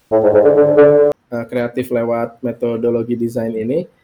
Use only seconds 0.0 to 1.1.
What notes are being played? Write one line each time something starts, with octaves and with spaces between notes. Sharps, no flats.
A2
G#2
G#2
D3
D3
D3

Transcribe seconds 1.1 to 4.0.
uh, kreatif lewat metodologi desain ini